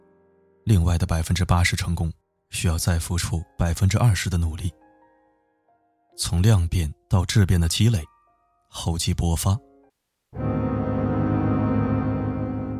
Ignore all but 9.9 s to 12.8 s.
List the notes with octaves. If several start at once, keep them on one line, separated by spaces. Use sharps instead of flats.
A1 D2 G#2 D#3 B3 C4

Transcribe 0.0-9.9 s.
另外的百分之八十成功。需要再付出百分之二十的努力，从量变到质变的积累，厚积薄发，